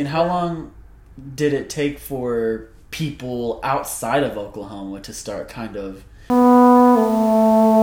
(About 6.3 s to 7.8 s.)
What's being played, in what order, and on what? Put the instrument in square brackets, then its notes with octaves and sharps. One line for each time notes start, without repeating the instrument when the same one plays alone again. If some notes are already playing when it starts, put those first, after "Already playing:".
Already playing: [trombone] B3
A3